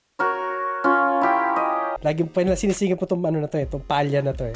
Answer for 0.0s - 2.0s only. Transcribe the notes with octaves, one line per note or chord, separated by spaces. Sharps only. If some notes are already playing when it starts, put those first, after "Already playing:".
F#4 A#4 C#5
C#4 F4
E4 G4 G5
D#5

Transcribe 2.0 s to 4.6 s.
Lagi pa nila sinisingin po tong ano na to eh, tong palya na to eh.